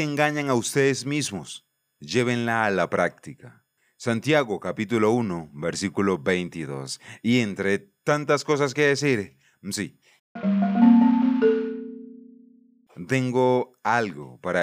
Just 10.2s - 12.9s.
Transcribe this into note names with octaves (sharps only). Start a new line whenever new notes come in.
A3
G3
A3
A#3
C4
C4
C4
A4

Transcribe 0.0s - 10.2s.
engañan a ustedes mismos. Llévenla a la práctica. Santiago capítulo 1, versículo 22. Y entre tantas cosas que decir, sí,